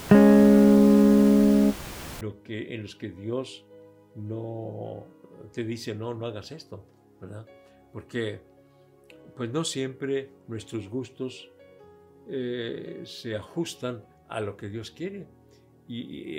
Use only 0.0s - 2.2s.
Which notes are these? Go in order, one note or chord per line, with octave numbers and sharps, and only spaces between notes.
G#3 C#4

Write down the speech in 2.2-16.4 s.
lo que, en los que Dios no te dice, no, no hagas esto, ¿verdad? Porque pues no siempre nuestros gustos eh, se ajustan a lo que Dios quiere. Y,